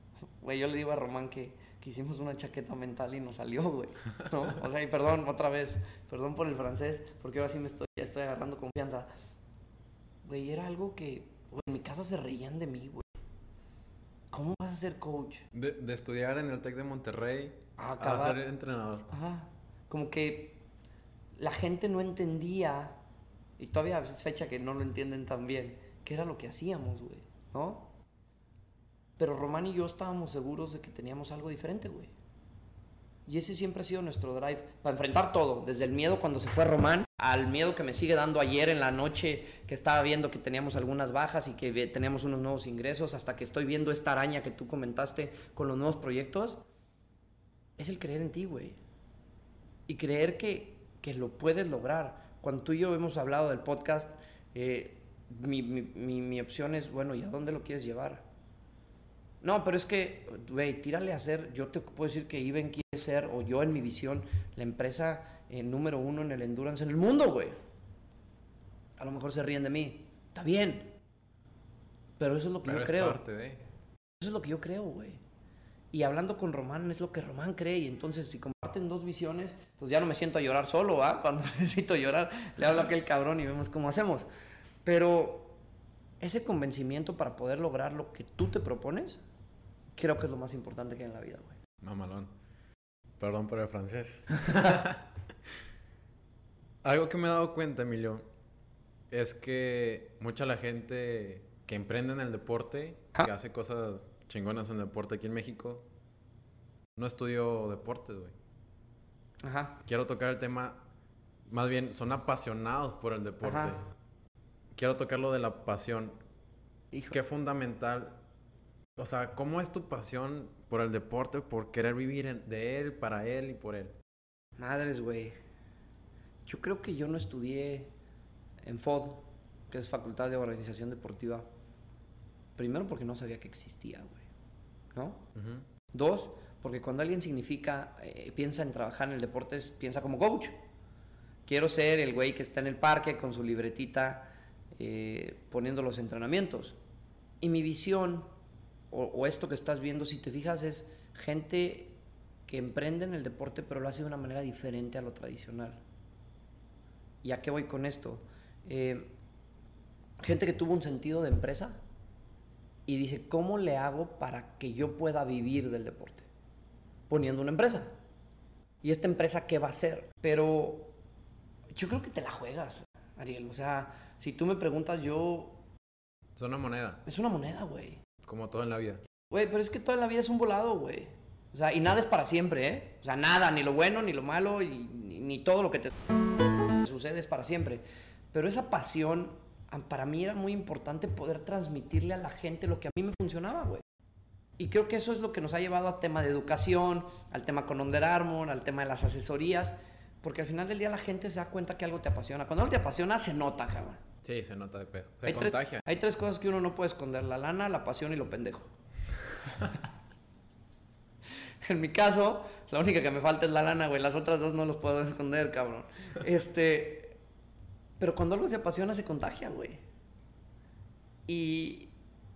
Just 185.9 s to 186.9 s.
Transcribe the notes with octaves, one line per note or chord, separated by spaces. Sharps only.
F#3 A3
A2 B4
G#4
A3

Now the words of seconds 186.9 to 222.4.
sucede es para siempre. Pero esa pasión, para mí era muy importante poder transmitirle a la gente lo que a mí me funcionaba, güey. Y creo que eso es lo que nos ha llevado al tema de educación, al tema con Under Armour, al tema de las asesorías, Porque al final del día la gente se da cuenta que algo te apasiona. Cuando algo te apasiona, se nota, cabrón. Sí, se nota de pedo. Se hay contagia. Tres, hay tres cosas que uno no puede esconder: la lana, la pasión y lo pendejo. en mi caso, la única que me falta es la lana, güey. Las otras dos no los puedo esconder, cabrón. Este. Pero cuando algo se apasiona, se contagia, güey. Y.